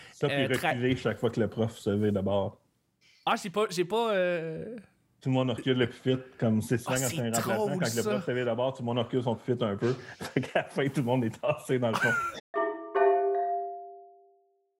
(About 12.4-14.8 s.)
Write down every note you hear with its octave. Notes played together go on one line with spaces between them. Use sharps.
E4 G#4 E5
G4 G#4 C5 E5 F5 A5
F5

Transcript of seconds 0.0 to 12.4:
Ça, puis euh, reculer chaque fois que le prof se levait d'abord. Ah, j'ai pas. J'ai pas Tout le monde recule le pupitre, comme c'est souvent Ah, quand c'est c'est un remplaçant, quand le ça. prof se levait d'abord, tout le monde recule son pupitre un peu. Fait qu'à la fin, tout le monde est tassé dans le fond.